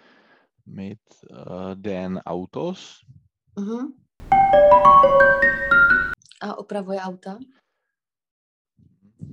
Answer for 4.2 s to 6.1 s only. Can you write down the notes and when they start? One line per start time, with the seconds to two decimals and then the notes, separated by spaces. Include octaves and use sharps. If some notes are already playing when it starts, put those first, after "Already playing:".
4.32 G5
4.53 D5
4.71 B5
4.85 C#6
5.03 C#5
5.20 G6
5.42 A#6
5.71 F6
5.90 F#6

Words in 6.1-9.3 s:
A opravuje auta.